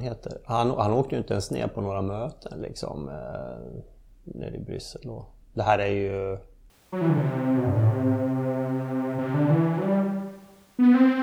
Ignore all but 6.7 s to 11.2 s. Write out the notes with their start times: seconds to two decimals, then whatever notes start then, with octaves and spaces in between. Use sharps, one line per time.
6.92 F#3
7.01 E3
7.09 D3
7.17 C3
7.57 B2
7.67 G2
7.74 A2
7.89 C3
9.18 C3
9.34 D3
9.50 E3
9.78 F#3
9.82 G3
10.79 B3
10.94 C4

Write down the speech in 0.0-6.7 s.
han heter. Han, han åkte ju inte ens ner på några möten liksom, eh, nere i Bryssel. Det här är ju